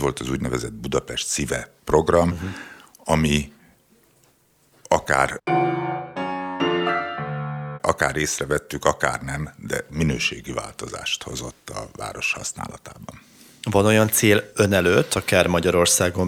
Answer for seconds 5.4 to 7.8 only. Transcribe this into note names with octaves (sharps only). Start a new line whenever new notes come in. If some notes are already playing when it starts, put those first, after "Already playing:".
F#1 E2 F4 F#5 D7
F#2 C#4
F2 D4 F4 A4 F7
D5 F5 E6 F6 G6 B6
D2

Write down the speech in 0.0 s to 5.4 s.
volt az úgynevezett Budapest szíve program, uh-huh. ami akár,